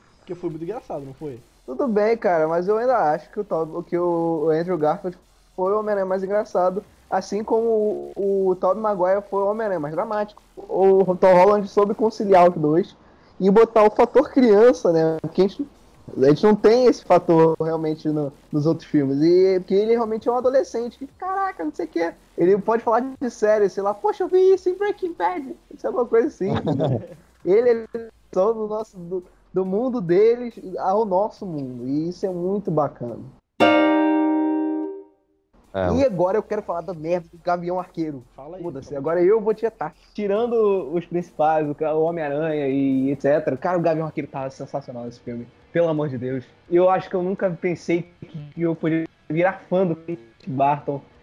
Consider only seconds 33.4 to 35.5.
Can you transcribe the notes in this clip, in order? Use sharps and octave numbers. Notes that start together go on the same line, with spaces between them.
D#4 G4 C5 D5 D#5 F5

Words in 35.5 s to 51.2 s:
É, E agora eu quero falar da merda do Gavião Arqueiro. Fala aí. Foda-se, então. agora eu vou tietar. Tirando os principais, o Homem-Aranha e etc. Cara, o Gavião Arqueiro tava sensacional nesse filme. Pelo amor de Deus. Eu acho que eu nunca pensei que eu poderia virar fã do Clint Barton.